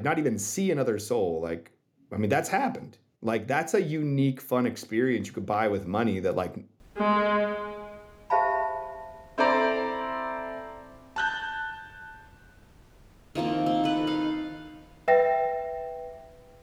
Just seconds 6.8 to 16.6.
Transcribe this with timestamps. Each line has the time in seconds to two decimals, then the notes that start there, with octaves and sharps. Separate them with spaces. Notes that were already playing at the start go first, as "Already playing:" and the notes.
6.97 G#3
8.30 G4 C5 E5 F5 A5 B5
9.38 C4 E4 A4 C5 D5 A#5
11.16 A5 F#6 G6
13.35 D#3 F3 A#3 C4
13.66 C4
13.84 A4 B4
14.07 D#4 F5
15.08 B4 E5 G5 A#6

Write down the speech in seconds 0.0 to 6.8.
not even see another soul, like I mean that's happened. Like that's a unique fun experience you could buy with money that like